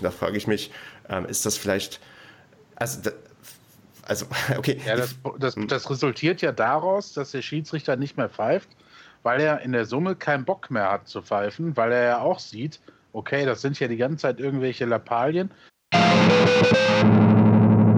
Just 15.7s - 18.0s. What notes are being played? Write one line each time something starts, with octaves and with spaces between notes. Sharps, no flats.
A2 F3 G#3 F5
C5
B4
B4
B4
C5